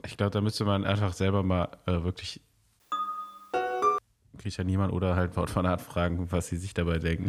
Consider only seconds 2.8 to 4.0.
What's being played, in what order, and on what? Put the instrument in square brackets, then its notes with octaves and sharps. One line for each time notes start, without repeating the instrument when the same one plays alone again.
[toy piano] D#6
[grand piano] F#4 [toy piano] B4
[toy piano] G#4 [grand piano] D6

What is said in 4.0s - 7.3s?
Christian Niemann oder halt Wout van Aert fragen, was sie sich dabei denken.